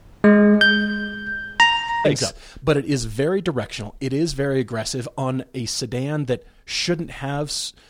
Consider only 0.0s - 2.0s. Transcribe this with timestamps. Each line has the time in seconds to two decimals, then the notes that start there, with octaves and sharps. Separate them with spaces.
0.24 G#3
0.61 G6
1.60 A#5